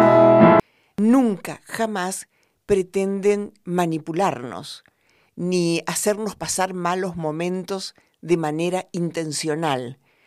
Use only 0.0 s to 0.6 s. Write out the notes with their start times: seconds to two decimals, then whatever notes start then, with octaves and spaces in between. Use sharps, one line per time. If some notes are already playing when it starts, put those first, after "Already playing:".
Already playing: B2 G#3 E4
0.40 A2 F3 G#3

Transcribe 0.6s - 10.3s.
Nunca, jamás pretenden manipularnos, ni hacernos pasar malos momentos de manera intencional,